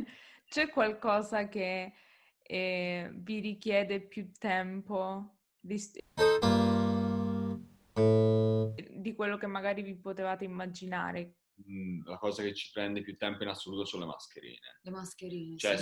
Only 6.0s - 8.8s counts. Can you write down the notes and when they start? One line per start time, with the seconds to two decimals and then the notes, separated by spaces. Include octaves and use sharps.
6.18 D#4 A4 C5 D#6
6.42 G2 A#3 F4
7.97 A2